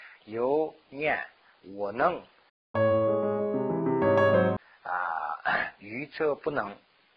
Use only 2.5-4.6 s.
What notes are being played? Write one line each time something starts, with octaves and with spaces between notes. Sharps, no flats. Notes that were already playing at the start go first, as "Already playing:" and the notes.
A2 C#5
A2
G#3
G#3
G#3
C3
E3
C3
G#2 C#5
G#2 C#5
F#3 C5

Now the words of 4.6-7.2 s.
啊，愚则不能